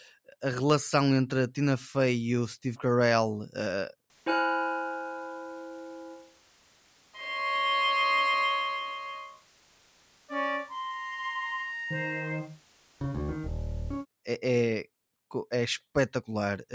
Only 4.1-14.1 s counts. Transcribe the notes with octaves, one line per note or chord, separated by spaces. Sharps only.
E4 C5 G#5 F6 F#6
C#5 D#5 C6
C#4 D5
A#5 C6
D#3 C5
C#3
D2
D#3
D#1
C#4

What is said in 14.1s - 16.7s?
é, é, é, espetacular.